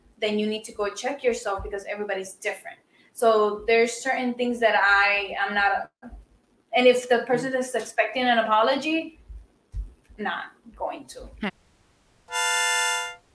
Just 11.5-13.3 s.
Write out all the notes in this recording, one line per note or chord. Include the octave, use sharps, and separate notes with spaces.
B4 F5 A5